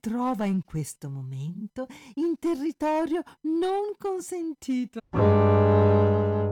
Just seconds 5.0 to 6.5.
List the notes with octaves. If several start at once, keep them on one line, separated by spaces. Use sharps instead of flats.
G2 G#3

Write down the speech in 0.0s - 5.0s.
trova in questo momento in territorio non consentito